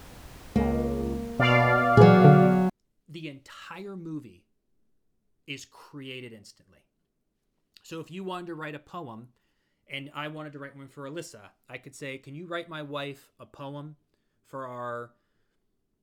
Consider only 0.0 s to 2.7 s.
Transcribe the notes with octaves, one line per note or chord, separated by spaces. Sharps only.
C#2 A#3
B2 D5 F5
A#2 E3 F#3 G#4
D3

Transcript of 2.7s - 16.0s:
The entire movie is created instantly. So if you wanted to write a poem and I wanted to write one for Alyssa, I could say, "Can you write my wife a poem for our